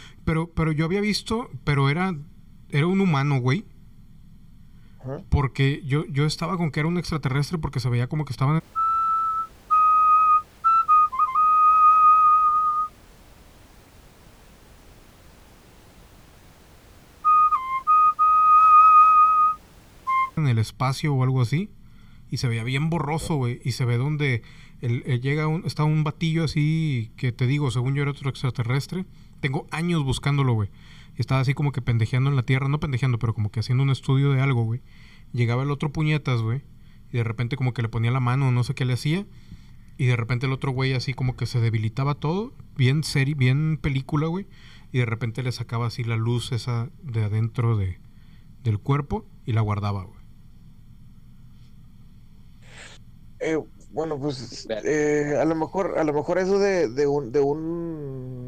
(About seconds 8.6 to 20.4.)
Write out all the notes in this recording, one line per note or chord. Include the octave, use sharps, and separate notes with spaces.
E6
D#6
E6
D#6
C6
D#6
C6
D#6
D#6
D#6
C6
D#6
D#6
C6